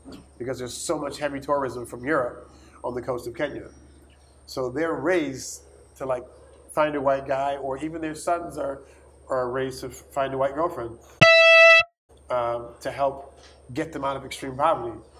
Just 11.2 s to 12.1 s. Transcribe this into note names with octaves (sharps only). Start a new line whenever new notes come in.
E5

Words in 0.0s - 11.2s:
because there's so much heavy tourism from Europe on the coast of Kenya. So they're raised to like find a white guy, or even their sons are are raised to find a white girlfriend